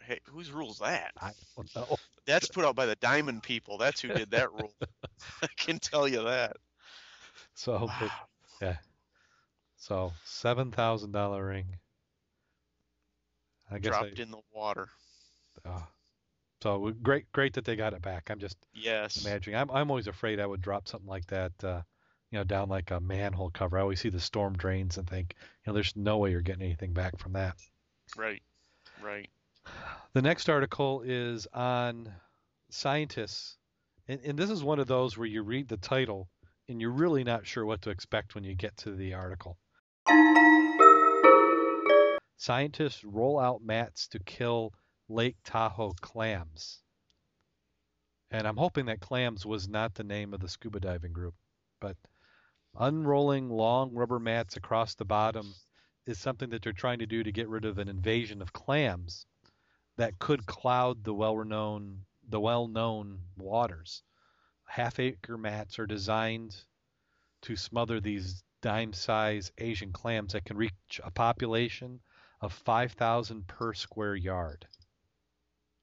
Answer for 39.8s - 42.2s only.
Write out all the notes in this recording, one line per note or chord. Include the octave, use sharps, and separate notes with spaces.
D#4 E4 F5 A5 C6
F5 A#5 B5
G4 A#4 E5 E6
E4 F4 G#4 A#4 C5
G#4 D5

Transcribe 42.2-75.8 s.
Scientists roll out mats to kill Lake Tahoe clams. And I'm hoping that clams was not the name of the scuba diving group, but unrolling long rubber mats across the bottom is something that they're trying to do to get rid of an invasion of clams that could cloud the well-known the well-known waters. Half-acre mats are designed to smother these dime-sized Asian clams that can reach a population of 5,000 per square yard.